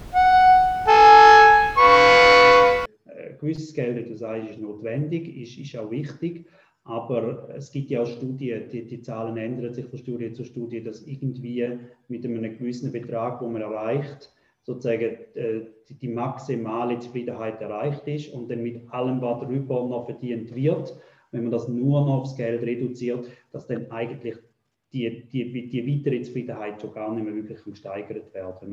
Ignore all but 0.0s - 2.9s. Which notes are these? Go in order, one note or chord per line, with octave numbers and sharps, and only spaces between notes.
F#5
A4 G#5
B4 F5 C#6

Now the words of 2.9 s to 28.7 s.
äh, gewisses Geld, wie du sagst, ist notwendig, ist, ist auch wichtig. Aber es gibt ja auch Studien, die, die, Zahlen ändern sich von Studie zu Studie, dass irgendwie mit einem gewissen Betrag, wo man erreicht, sozusagen äh, die, die, maximale Zufriedenheit erreicht ist und dann mit allem, was darüber noch verdient wird, wenn man das nur noch aufs Geld reduziert, dass dann eigentlich die, die, die weitere Zufriedenheit schon gar nicht mehr wirklich gesteigert werden.